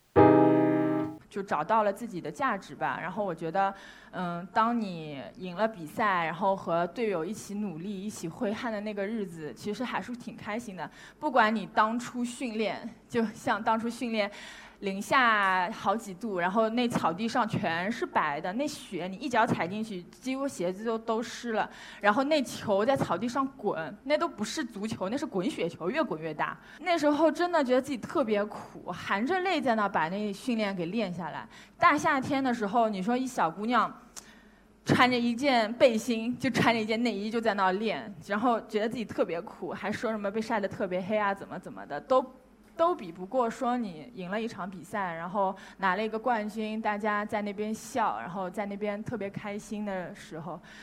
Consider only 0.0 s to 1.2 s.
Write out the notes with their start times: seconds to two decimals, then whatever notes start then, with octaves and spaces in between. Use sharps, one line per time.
0.16 C3 E3 D#4 G#4